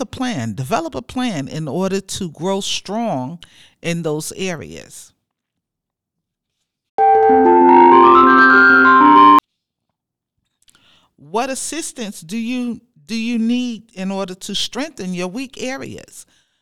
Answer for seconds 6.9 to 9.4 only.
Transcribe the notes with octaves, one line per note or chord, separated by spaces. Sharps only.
A4 G5
A4
G5
C4
F4 A5
C4
A#5
F4
G4 C6
C4 D6
E6
C4 G6
G4 G6
G4 F6
G6
C4 E6
G4 C6
D4 A#5
G4 C6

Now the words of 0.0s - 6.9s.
a plan, develop a plan in order to grow strong in those areas.